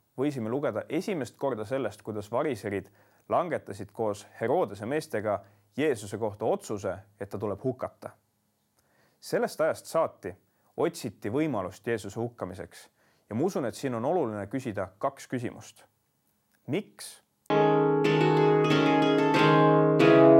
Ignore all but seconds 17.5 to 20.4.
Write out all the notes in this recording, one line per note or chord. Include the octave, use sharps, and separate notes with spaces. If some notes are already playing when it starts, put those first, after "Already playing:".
Already playing: D#3 G#3 C#4 A4
D#3 G#3 C#4 A4
F#4
G#4
G#4
D#3 G#3 C#4 A4
G#4
G#4
A4
D#3 G#3 C#4 C5
C#3 E3 G#3 C#4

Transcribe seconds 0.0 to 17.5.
võisime lugeda esimest korda sellest, kuidas variserid langetasid koos Herodese meestega Jeesuse kohta otsuse, et ta tuleb hukata. sellest ajast saati otsiti võimalust Jeesuse hukkamiseks ja ma usun, et siin on oluline küsida kaks küsimust. miks